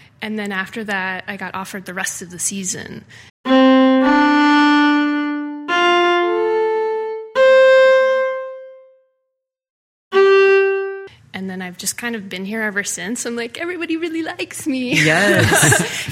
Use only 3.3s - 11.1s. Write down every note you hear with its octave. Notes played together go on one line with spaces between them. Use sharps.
C4
D4
F4
A4
C5
G4